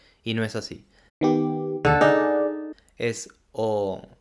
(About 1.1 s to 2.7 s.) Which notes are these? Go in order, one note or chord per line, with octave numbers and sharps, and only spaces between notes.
D#3 B3 G4
D#2 D3 A4
D#4 G#4 D5 F#5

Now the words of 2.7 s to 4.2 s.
Es o,